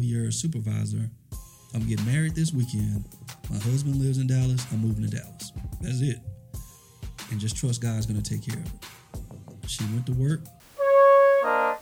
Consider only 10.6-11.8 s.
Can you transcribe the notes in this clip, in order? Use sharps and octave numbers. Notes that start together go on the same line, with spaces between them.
C#5
A#3 D4 A#4 C5 D#5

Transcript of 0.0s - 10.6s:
your supervisor, I'm getting married this weekend. My husband lives in Dallas. I'm moving to Dallas. That's it. And just trust God's going to take care of it. She went to work,